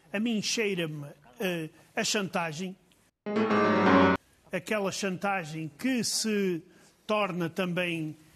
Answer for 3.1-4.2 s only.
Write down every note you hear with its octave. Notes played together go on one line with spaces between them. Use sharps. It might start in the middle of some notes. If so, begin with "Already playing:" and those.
G#3
A2 A3
G#2 G#3
F#3
G3
F#2 F#3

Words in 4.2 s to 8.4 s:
aquela chantagem que se torna também